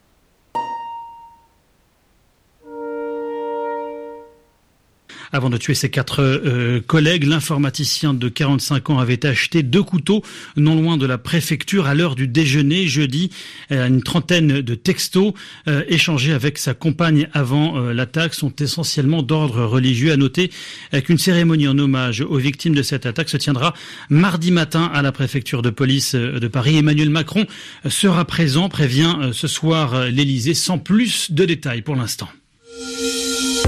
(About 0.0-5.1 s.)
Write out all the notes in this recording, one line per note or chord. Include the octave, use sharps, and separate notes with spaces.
A#5
D4 A#4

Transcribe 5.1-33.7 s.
Avant de tuer ses quatre euh, collègues, l'informaticien de 45 ans avait acheté deux couteaux non loin de la préfecture à l'heure du déjeuner jeudi. Une trentaine de textos euh, échangés avec sa compagne avant euh, l'attaque sont essentiellement d'ordre religieux. À noter qu'une cérémonie en hommage aux victimes de cette attaque se tiendra mardi matin à la préfecture de police de Paris. Emmanuel Macron sera présent, prévient ce soir l'Elysée sans plus de détails l'instant.